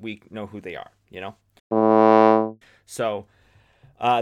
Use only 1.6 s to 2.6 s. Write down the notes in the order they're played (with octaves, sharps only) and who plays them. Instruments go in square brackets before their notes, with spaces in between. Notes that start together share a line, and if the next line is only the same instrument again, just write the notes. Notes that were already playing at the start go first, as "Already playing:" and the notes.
[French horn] A2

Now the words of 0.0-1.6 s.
we know who they are. You know,